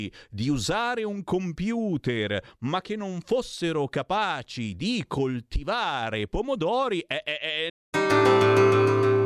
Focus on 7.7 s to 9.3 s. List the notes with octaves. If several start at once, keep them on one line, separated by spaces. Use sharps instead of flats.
G3 D#4
A2 D4
G3 C4
A2
G3
A2
G3
A2